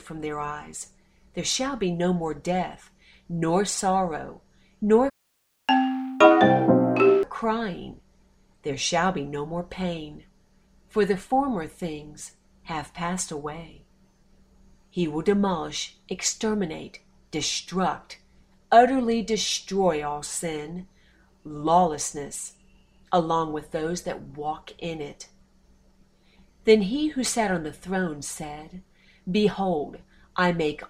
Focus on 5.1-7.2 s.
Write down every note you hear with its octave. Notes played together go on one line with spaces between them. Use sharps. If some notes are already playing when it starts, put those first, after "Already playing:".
C4 G5
E4 G#4 D#5 F#5 B5
C2 C5 G5
B1 C4
F#4 G4